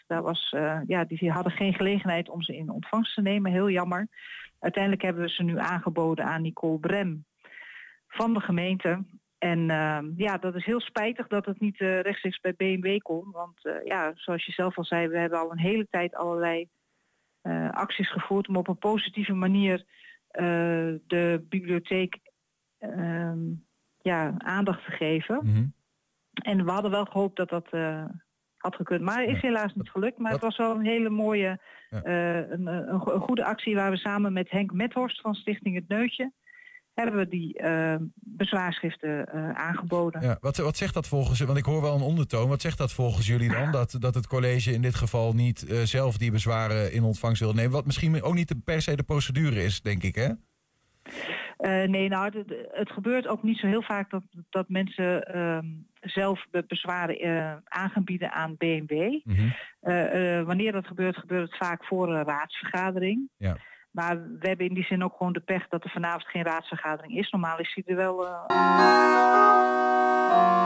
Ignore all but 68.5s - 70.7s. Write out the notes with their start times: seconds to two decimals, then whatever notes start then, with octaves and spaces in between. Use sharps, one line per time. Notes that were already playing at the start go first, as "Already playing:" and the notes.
Already playing: F#3 C#4 F4 A#5
68.77 B3 D#4 F#4 G#5
69.15 B4
69.33 G#4
69.52 F#4
70.28 F#3 A#3 F4